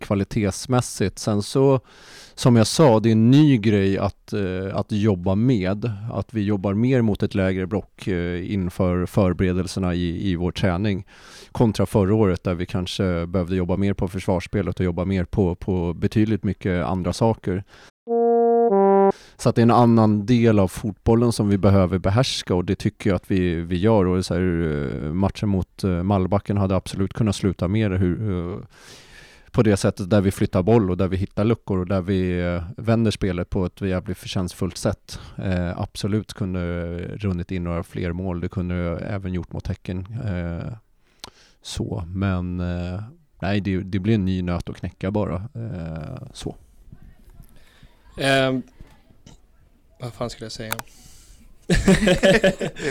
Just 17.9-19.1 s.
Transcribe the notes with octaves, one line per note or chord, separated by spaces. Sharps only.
A#3
G3